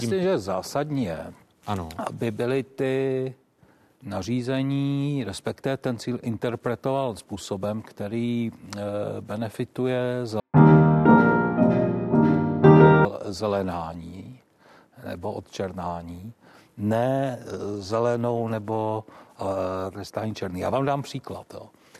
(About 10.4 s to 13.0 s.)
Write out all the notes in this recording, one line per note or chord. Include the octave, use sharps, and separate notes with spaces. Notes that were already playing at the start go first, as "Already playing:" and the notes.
D#2 D#3 G3 A#3
A#1 A#2 A#3 A#4
C2 A#2 F3 A#3 D#5
G2 D#3 A#3
D#2 D#3 G3 A#3 G4
A#4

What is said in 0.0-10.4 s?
myslím, že zásadní je, ano. aby byly ty nařízení, respektive ten cíl interpretoval způsobem, který e, benefituje